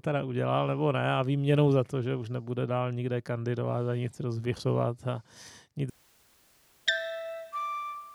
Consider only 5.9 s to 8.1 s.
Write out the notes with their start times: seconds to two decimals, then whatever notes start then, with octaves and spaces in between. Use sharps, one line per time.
6.88 E5 G6 A6
7.53 D6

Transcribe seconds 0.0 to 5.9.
teda udělal, nebo ne, a výměnou za to, že už nebude dál nikde kandidovat a nic rozvěřovat a nic